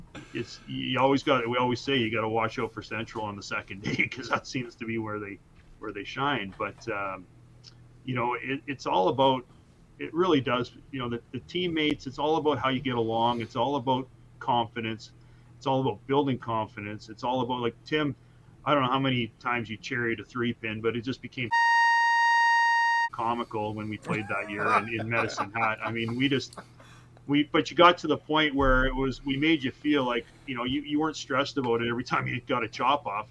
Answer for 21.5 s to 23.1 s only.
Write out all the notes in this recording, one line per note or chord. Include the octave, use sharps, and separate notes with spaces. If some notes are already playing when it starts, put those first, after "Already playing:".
A#5